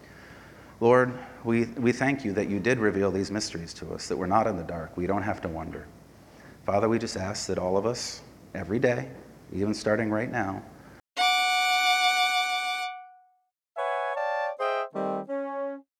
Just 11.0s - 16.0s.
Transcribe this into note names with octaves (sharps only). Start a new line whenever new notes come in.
F#5 D6
B4 C#5 E5 F#5 G#5
C#5 D5 F5 G5 A5
G#4 C5 D#5 E5 G5
D#3 G3 A3 C4
C#4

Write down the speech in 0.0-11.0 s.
Lord, we, we thank you that you did reveal these mysteries to us, that we're not in the dark. We don't have to wonder. Father, we just ask that all of us, every day, even starting right now,